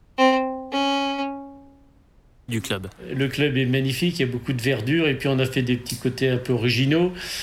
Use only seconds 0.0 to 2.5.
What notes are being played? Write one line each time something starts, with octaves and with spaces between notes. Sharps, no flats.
C4
C#4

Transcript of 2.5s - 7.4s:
du club. Le club est magnifique, il y a beaucoup de verdure et puis on a fait des petits côtés un peu originaux.